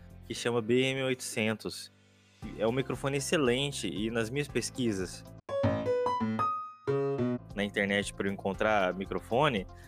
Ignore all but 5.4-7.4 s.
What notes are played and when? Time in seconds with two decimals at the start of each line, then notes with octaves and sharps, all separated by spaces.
5.49 C#5
5.63 A1
5.86 B4
6.06 B5
6.20 A2
6.39 D#6
6.87 C#3
7.18 B2